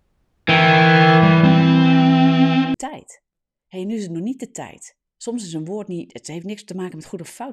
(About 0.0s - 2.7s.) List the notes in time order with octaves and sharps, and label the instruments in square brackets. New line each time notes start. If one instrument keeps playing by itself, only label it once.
[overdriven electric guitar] E3 [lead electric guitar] A#4 G5
[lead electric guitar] G3
C4